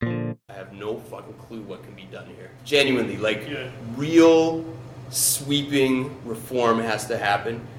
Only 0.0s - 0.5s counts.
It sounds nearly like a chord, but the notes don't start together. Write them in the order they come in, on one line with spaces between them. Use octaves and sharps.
A#2 F3 D3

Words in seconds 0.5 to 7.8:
I have no fucking clue what can be done here. Genuinely, like Yeah. real sweeping reform has to happen.